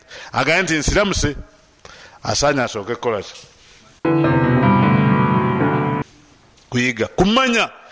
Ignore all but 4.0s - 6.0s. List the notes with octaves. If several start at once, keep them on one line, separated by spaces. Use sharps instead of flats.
D3 E3
C3
E2
B2
C3
G2
D3 A3
F#3
F#3
D2